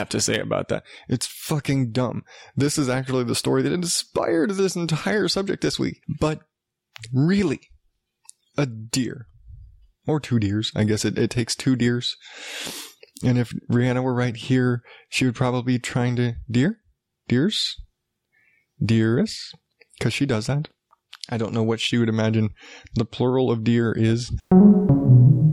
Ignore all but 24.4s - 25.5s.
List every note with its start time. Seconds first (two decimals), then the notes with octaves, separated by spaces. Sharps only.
24.52 F#3
24.60 G#3
24.89 C#3
25.08 B2
25.27 D#3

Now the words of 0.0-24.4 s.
have to say about that. It's fucking dumb. This is actually the story that inspired this entire subject this week. But really, a deer. Or two deers. I guess it, it takes two deers. And if Rihanna were right here, she would probably be trying to deer? Deers? Dearest? Cause she does that. I don't know what she would imagine the plural of deer is.